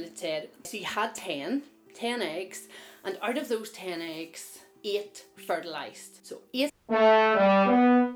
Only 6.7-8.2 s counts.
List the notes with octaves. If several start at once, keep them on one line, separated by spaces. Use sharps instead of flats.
A3
G3
B3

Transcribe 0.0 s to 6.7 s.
had said, you had 10 10 eggs, and out of those 10 eggs, 8 fertilised. So 8